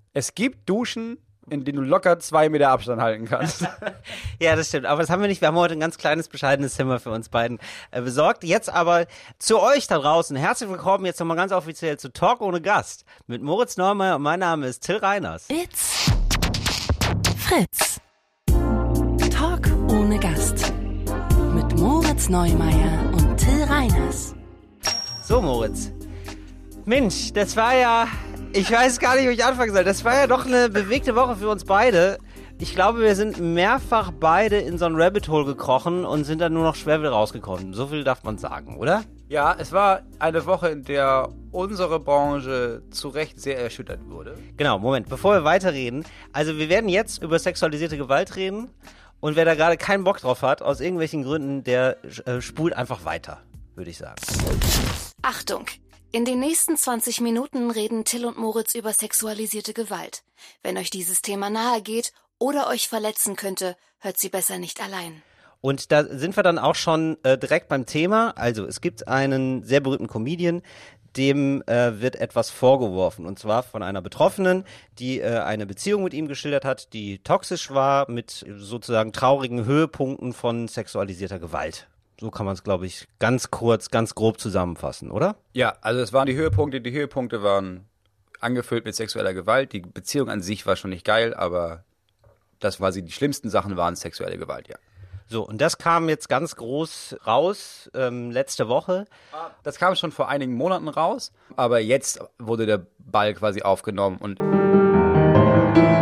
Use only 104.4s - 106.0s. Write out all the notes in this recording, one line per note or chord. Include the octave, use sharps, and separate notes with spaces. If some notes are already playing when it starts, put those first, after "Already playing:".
Already playing: D#3 G3 A4
G3
G3
E2
D#3
A2 C5
E3
E3 E4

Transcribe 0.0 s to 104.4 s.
Es gibt Duschen, in denen du locker zwei Meter Abstand halten kannst. Ja, das stimmt. Aber das haben wir nicht. Wir haben heute ein ganz kleines, bescheidenes Zimmer für uns beiden äh, besorgt. Jetzt aber zu euch da draußen. Herzlich willkommen jetzt nochmal ganz offiziell zu Talk ohne Gast mit Moritz Neumeier und mein Name ist Till Reiners. It's Fritz. Talk ohne Gast. Mit Moritz Neumeier und Till Reiners. So, Moritz. Mensch, das war ja. Ich weiß gar nicht, wo ich anfangen soll. Das war ja doch eine bewegte Woche für uns beide. Ich glaube, wir sind mehrfach beide in so ein Rabbit Hole gekrochen und sind dann nur noch schwer wieder rausgekommen. So viel darf man sagen, oder? ja, es war eine Woche, in der unsere Branche zu Recht sehr erschüttert wurde. Genau, Moment, bevor wir weiterreden. Also wir werden jetzt über sexualisierte Gewalt reden. Und wer da gerade keinen Bock drauf hat, aus irgendwelchen Gründen, der äh, spult einfach weiter, würde ich sagen. Achtung! In den nächsten 20 Minuten reden Till und Moritz über sexualisierte Gewalt. Wenn euch dieses Thema nahe geht oder euch verletzen könnte, hört sie besser nicht allein. Und da sind wir dann auch schon äh, direkt beim Thema. Also es gibt einen sehr berühmten Comedian, dem äh, wird etwas vorgeworfen. Und zwar von einer Betroffenen, die äh, eine Beziehung mit ihm geschildert hat, die toxisch war, mit sozusagen traurigen Höhepunkten von sexualisierter Gewalt. So kann man es, glaube ich, ganz kurz, ganz grob zusammenfassen, oder? Ja, also es waren die Höhepunkte. Die Höhepunkte waren angefüllt mit sexueller Gewalt. Die Beziehung an sich war schon nicht geil, aber das war sie. Die schlimmsten Sachen waren sexuelle Gewalt, ja. So, und das kam jetzt ganz groß raus ähm, letzte Woche. Das kam schon vor einigen Monaten raus, aber jetzt wurde der Ball quasi aufgenommen und